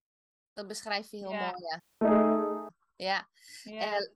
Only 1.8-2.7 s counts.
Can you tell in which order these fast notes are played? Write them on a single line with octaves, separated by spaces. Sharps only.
A3 D#4 G#4